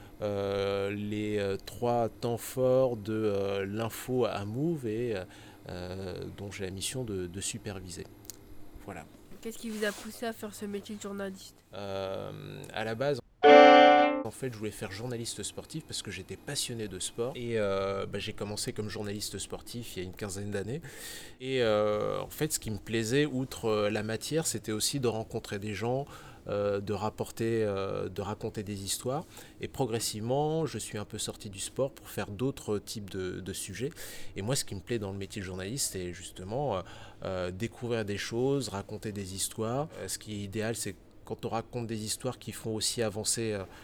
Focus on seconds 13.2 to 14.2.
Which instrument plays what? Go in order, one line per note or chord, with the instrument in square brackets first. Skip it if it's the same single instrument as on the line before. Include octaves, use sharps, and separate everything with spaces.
[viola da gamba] C4 D4 [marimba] A4 [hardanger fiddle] D5 [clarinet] F#5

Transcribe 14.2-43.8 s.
en fait, je voulais faire journaliste sportif parce que j'étais passionné de sport. Et euh, bah, j'ai commencé comme journaliste sportif il y a une quinzaine d'années. Et euh, en fait, ce qui me plaisait, outre la matière, c'était aussi de rencontrer des gens, de rapporter, de raconter des histoires. Et progressivement, je suis un peu sorti du sport pour faire d'autres types de, sujets. Et moi, ce qui me plaît dans le métier de journaliste, c'est justement découvrir des choses, raconter des histoires. ce qui est idéal, c'est quand on raconte des histoires qui font aussi avancer